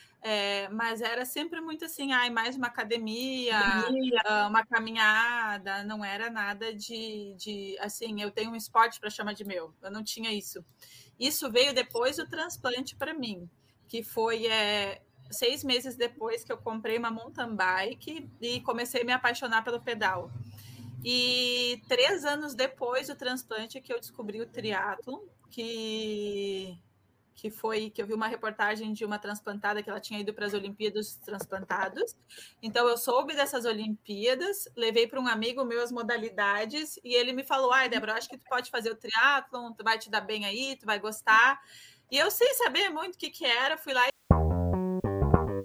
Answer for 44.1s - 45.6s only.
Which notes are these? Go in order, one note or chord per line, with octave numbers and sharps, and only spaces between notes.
D#2
F2
F#3
G2
C#2
D#2
G2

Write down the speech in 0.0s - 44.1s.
É, mas era sempre muito assim, ai, mais uma academia, ah, uma caminhada, não era nada de, de assim, eu tenho um esporte para chamar de meu, eu não tinha isso. Isso veio depois do transplante para mim, que foi é, seis meses depois que eu comprei uma mountain bike e comecei a me apaixonar pelo pedal. E três anos depois do transplante que eu descobri o triatlo, que que foi que eu vi uma reportagem de uma transplantada que ela tinha ido para as Olimpíadas transplantados. Então eu soube dessas Olimpíadas, levei para um amigo meu as modalidades e ele me falou: "Ai, Débora, acho que tu pode fazer o triatlon, tu vai te dar bem aí, tu vai gostar". E eu sem saber muito o que, que era, fui lá